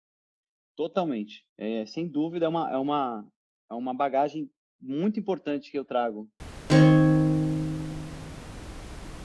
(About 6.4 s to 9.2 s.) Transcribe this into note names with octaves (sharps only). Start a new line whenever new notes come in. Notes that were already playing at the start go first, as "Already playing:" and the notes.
D#3 C4 C#5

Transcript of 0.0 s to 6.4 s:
Totalmente. É, sem dúvida, é uma, é, uma, é uma bagagem muito importante que eu trago.